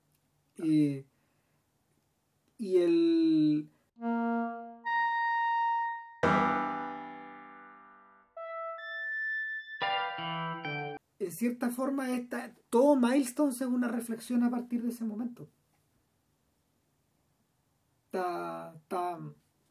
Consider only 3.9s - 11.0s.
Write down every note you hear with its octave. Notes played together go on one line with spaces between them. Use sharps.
A#3
A#5
G2 E3 B3
E5
A6
B4 D5 F5 G5
E3
D3 G5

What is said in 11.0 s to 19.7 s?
en cierta forma está todo Milestone es una reflexión a partir de ese momento está, está,